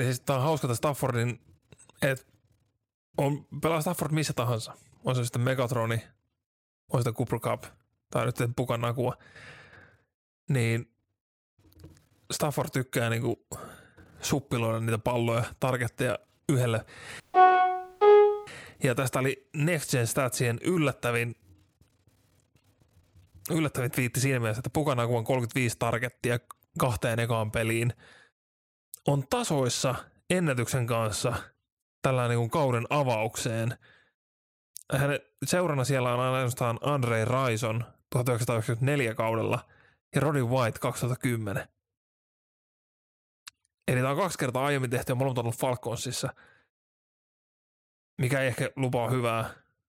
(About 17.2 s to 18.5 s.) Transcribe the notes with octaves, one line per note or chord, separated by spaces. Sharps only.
F#4
G#4